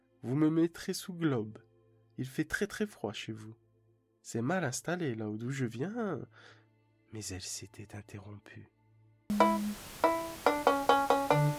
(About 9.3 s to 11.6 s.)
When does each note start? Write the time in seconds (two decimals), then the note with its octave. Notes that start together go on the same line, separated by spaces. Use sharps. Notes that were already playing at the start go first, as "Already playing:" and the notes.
Already playing: G#3
9.40 E4
10.04 E4
10.46 D4
10.67 C#4
10.89 C#4
11.10 C#4
11.30 D3 D4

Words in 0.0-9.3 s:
vous me mettrez sous globe. Il fait très très froid chez vous. C'est mal installé là d'où je viens. Mais elle s'était interrompue.